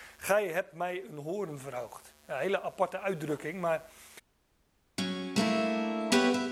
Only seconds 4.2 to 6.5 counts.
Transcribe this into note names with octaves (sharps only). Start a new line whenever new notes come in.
F#3 C#4
A3 A#3 D4 E4
B3 G4 B4 C#5 E5 F#5
E5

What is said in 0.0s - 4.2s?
Gij hebt mij een hoorn verhoogd. Ja, hele aparte uitdrukking, maar